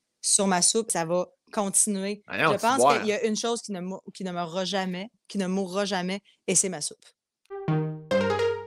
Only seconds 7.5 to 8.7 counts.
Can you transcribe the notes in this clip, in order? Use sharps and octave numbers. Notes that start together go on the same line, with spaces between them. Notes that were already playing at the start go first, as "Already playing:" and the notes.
Already playing: G4
D#3
G2 C5
A#4
G#4
A#4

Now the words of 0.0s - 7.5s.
sur ma soupe. Ça va continuer. Je pense qu'il y a une chose qui ne, qui ne meura jamais, qui ne mourra jamais, et c'est ma soupe.